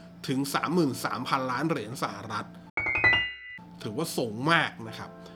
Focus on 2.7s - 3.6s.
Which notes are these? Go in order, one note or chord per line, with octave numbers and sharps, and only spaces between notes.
C#7
C7
D#7
B6
F7